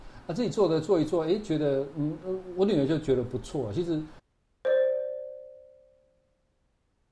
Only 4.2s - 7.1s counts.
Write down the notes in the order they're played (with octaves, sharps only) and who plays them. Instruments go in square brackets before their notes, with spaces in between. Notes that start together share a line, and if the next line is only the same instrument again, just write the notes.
[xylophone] C5 D5